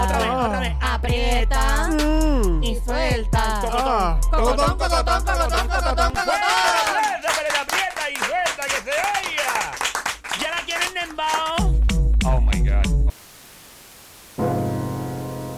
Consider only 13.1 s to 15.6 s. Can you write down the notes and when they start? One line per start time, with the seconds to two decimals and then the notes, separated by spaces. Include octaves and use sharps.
14.38 F1 G#2 B3 F4 B4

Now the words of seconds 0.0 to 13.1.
Otra vez, otra vez. Aprieta. Mm. Y suelta. Ah. Cocotón, cocotón, cocotón, cocotón, cocotón. ¡Dale la aprieta y suelta que se oiga! ¿Ya la quieren dembow? Oh my God.